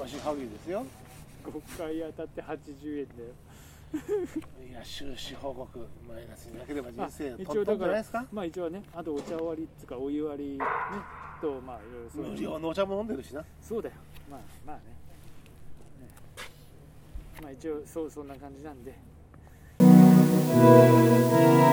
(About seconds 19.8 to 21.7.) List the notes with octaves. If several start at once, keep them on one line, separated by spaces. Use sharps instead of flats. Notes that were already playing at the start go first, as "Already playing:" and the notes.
Already playing: D#3 F#3 B3
B2 A#3 E4 B4
C#3 E3 B3 E4 A#4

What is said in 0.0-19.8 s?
羨ましい限りですよ。5回当たって80円だよ。いや収支報告マイナスになければ人あ生一トントンじ応だからゃないですか？まあ一応ねあとお茶割りっつうかお湯割りねとまあいろいろ無料のお茶も飲んでるしな。そうだよ。まあまあねねまあ一応そうそんな感じなんで。